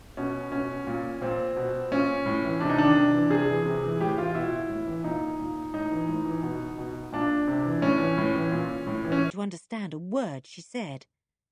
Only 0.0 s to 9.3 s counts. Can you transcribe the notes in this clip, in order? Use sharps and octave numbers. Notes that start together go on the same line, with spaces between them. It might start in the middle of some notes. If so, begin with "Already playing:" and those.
B2 C#4
B2 C#4
A#2
A#2 C4
B2
A#2 C#4
A2
E3
C3 D4
D#4
D#3 D4
C3
E3
C3 G#4
E3
C3
E3
A2 G4
E3 F4
B2 E4
A2
E3
A#2 D#4
A#2
A2 D#4
E3
A2
E3
B2
B2
A#2 D4
C3
E3
A2 C#4
E3
A2
E3
A#2
A2
E3
C#4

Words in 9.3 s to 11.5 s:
to understand a word she said.